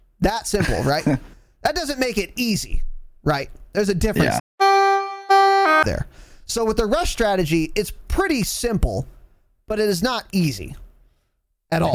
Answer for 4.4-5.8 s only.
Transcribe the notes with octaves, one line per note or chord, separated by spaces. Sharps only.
G4
G4
D#4